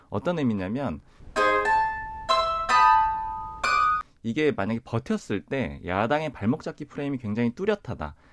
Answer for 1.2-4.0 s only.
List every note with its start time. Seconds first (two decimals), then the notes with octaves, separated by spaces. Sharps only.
1.36 D#4 G#4 C5
1.65 A5
2.29 E5 C6 E6
2.69 A5 B5 D#6 G6
3.64 D6 D#6 F#6